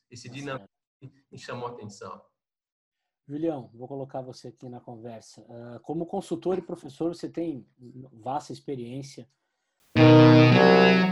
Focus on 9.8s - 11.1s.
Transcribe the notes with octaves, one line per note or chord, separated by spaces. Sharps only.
B2 D#3
C2 F#3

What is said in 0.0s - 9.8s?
Esse tá dinamismo me chamou a atenção. Julião, vou colocar você aqui na conversa. Ah, como consultor e professor, você tem vasta experiência